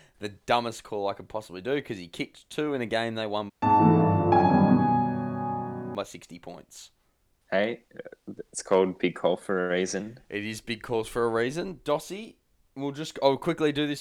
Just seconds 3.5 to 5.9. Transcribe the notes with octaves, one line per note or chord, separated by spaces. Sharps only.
G#2 A5
E3 A3
G2
D3 F3
F#2 G#5
D#3 G3 B3
B2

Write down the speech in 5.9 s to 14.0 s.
by 60 points. hey, it's called big call for a reason. It is big calls for a reason. Dossie, we'll just I'll quickly do this